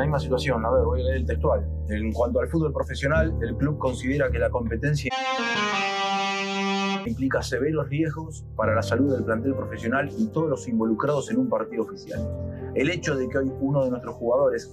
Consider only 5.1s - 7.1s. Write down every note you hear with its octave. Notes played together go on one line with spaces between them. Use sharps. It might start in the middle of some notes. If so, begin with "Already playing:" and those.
Already playing: C4
A#3
G#3
G3